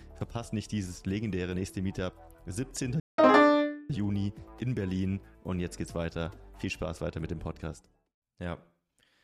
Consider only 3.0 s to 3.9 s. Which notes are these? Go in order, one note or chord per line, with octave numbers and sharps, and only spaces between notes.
D#4
C4
G#4
D4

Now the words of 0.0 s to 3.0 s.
Verpasst nicht dieses legendäre nächste Meetup. 17.